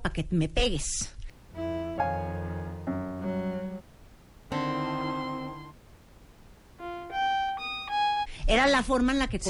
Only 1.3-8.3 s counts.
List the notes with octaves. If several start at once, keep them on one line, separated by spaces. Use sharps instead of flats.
F2 E4
F2 D#3 C#5 F5 G#5
F#2
F#3 G3
D3 D#3 C4 E4 C6
F4
G5
D#6
G#5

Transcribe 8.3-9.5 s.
Era la forma en la que Sí.